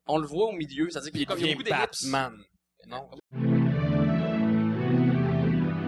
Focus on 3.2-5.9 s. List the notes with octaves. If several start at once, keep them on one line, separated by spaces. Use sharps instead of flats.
C3 E3 A3
E2 D3 A3 D5
F#2 E3 A3 E5
A2 E3 A3
C3 E3 B3 F#4
E2 C3 E3 A3 G4
G2 E3 B3 F#4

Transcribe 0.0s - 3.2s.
On le voit au milieu, c'est-à-dire qu'il y a beaucoup. Non.